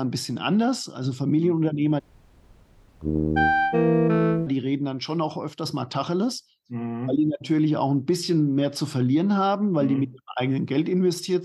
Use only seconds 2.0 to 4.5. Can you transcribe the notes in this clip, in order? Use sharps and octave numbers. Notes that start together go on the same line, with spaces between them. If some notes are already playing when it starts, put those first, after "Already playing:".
D#2
G5
E3 A#3
A3